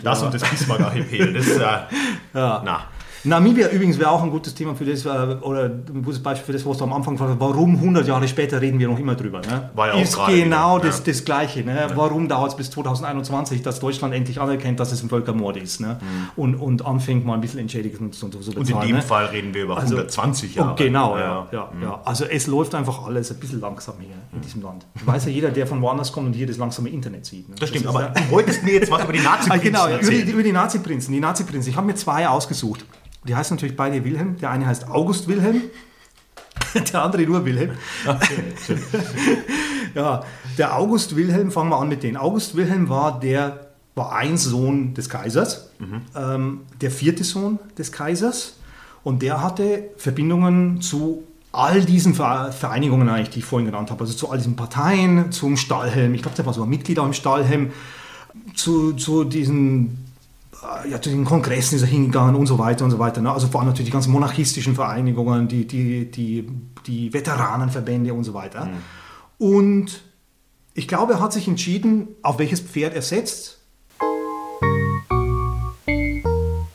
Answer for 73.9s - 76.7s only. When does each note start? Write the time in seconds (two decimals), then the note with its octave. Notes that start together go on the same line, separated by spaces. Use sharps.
74.00 D#4 A4 B4 G#5 C6
74.62 G2 C#3 G3 A#4 C#6 A#6
75.10 B1 A#2 F#4 C#6 D6
75.88 G#1 D4 C7 C#7
76.25 E2 A#4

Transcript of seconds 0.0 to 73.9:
Das und das Bismarck-Archipel. Das, äh, ja. na. Namibia übrigens wäre auch ein gutes Thema für das, äh, oder ein gutes Beispiel für das, was du am Anfang gefragt hast. Warum 100 Jahre später reden wir noch immer drüber? Ne? War ja auch Ist genau wieder, das, ja. das Gleiche. Ne? Ja. Warum dauert es bis 2021, dass Deutschland endlich anerkennt, dass es ein Völkermord ist? Ne? Mhm. Und, und anfängt mal ein bisschen Entschädigungen zu bezahlen. Und in dem ne? Fall reden wir über also, 120 Jahre. Genau, ja. ja, mhm. ja, Also es läuft einfach alles ein bisschen langsam hier in diesem Land. Weiß ja jeder, der von woanders kommt und hier das langsame Internet sieht. Ne? Das, das stimmt, aber du wolltest mir jetzt was über die Nazi-Prinzen Genau, über die, über die Nazi-Prinzen. Die Nazi-Prinzen. Ich habe mir zwei ausgesucht. Die heißen natürlich beide Wilhelm. Der eine heißt August Wilhelm, der andere nur Wilhelm. Okay, ja, der August Wilhelm, fangen wir an mit denen. August Wilhelm war der war ein Sohn des Kaisers, mhm. ähm, der vierte Sohn des Kaisers. Und der hatte Verbindungen zu all diesen Vereinigungen eigentlich, die ich vorhin genannt habe. Also zu all diesen Parteien, zum Stahlhelm. Ich glaube, der war sogar Mitglied im Stahlhelm. Zu, zu diesen ja, zu den Kongressen ist er hingegangen und so weiter und so weiter. Ne? Also vor allem natürlich die ganzen monarchistischen Vereinigungen, die, die, die, die Veteranenverbände und so weiter. Mhm. Und ich glaube, er hat sich entschieden, auf welches Pferd er setzt,